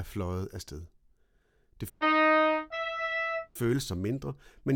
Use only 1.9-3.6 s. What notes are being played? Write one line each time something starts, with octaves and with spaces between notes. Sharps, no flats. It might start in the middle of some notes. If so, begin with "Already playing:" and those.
D#4
E5